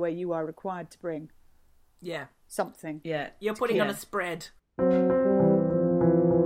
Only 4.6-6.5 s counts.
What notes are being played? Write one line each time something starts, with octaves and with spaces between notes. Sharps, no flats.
F#3 C4
C4
G3
E3
F3 C4
E3
E3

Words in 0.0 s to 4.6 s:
way, you are required to bring Yeah. something. Yeah, You're putting on a spread.